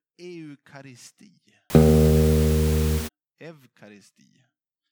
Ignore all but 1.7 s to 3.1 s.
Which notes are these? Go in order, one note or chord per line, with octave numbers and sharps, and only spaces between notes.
D#2